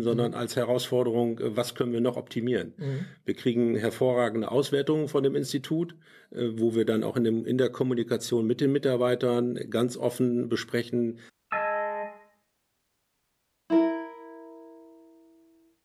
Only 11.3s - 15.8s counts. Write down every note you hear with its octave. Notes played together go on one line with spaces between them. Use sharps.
G#3 D#5 G#5 A5 E6
E4 A#4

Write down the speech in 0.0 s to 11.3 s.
sondern mhm. als Herausforderung, äh, was können wir noch optimieren. Mhm. Wir kriegen hervorragende Auswertungen von dem Institut, äh, wo wir dann auch in, dem, in der Kommunikation mit den Mitarbeitern ganz offen besprechen,